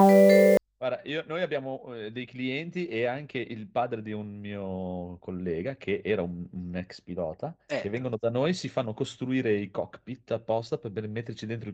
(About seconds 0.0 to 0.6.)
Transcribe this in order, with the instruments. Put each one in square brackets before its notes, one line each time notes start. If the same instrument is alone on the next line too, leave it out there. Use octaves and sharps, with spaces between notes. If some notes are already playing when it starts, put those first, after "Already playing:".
Already playing: [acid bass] G3
[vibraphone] B4 D5
A4 C5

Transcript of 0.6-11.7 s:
Guarda, io- noi abbiamo eh, dei clienti e anche il padre di un mio collega che era un, un ex pilota, Eh. che vengono da noi, si fanno costruire i cockpit apposta per, per metterci dentro il